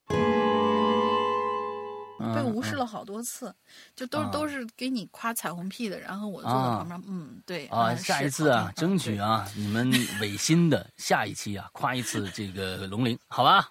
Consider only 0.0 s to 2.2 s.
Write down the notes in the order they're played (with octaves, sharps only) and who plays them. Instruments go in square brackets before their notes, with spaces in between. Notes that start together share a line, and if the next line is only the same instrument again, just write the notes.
[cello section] G2 A3 A#3 [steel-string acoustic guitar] G#4 B4 [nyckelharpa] A5 B5 [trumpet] C6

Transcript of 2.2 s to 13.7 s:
被无视了好多次，就都啊都是给你夸彩虹屁的，然后我坐在旁边，嗯，对啊，下一次啊争取啊，你们违心的下一期啊，夸一次这个龙鳞，好吧？